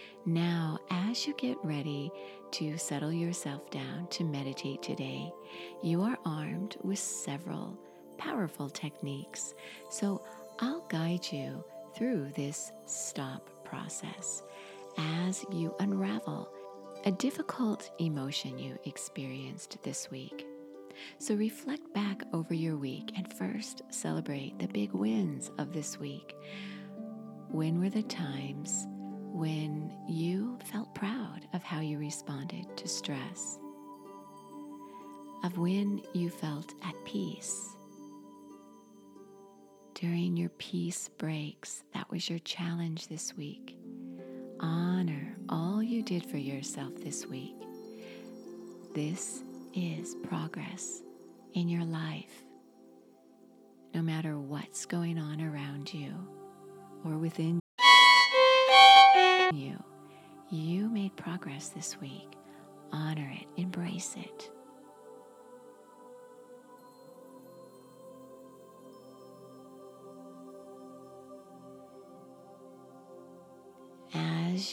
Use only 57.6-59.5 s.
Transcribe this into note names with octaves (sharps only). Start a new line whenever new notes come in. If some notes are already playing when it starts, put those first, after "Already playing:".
B5 C#6
C5
G5 C#6
F#4